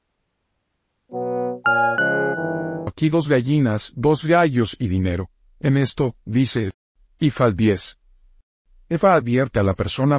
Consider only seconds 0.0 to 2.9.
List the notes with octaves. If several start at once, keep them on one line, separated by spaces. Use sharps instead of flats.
B2 F#3 B3
A#2 C#5 G#5 F6
C#3 F3 G#3 F#6
G1 D#3 E3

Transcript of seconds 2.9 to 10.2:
aquí dos gallinas, dos gallos y dinero. En esto, dice, Ifa 10. Efa advierte a la persona